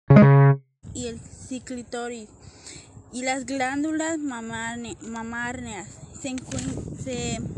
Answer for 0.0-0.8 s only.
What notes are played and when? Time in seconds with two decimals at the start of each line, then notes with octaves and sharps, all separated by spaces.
0.10 C#3
0.16 G#3
0.22 C#3